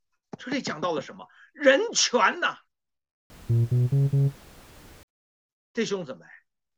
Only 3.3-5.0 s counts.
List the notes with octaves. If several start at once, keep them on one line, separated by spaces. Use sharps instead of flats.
A#2
B2
C#3
C#3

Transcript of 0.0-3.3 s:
这里讲到了什么？人权呐，